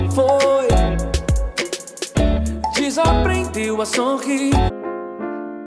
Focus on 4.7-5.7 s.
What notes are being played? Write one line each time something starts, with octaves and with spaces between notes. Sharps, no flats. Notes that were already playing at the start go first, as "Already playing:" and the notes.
Already playing: G#3 C4 F4
G#3 C4 F4
A3 D4 F4